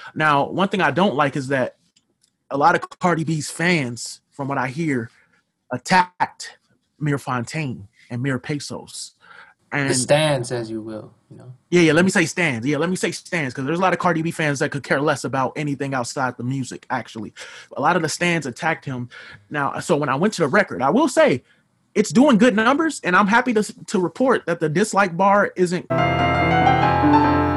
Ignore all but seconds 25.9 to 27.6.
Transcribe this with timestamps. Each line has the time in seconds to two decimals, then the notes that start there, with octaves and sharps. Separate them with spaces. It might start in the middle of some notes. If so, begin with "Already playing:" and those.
Already playing: C3 E3 E5
25.98 F2 F5
26.19 F2 F5
26.35 F5
26.41 E3
26.51 F#5
26.61 C3 G5
26.82 F2 G#5
27.03 D3
27.13 A5
27.24 F2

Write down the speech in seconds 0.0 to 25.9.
Now, one thing I don't like is that a lot of Cardi B's fans, from what I hear, attacked Mir Fontane and Mir Pesos. And the stands, as you will, you know. Yeah, yeah. Let me say stands. Yeah, let me say stands because there's a lot of Cardi B fans that could care less about anything outside the music. Actually, a lot of the stands attacked him. Now, so when I went to the record, I will say it's doing good numbers, and I'm happy to to report that the dislike bar isn't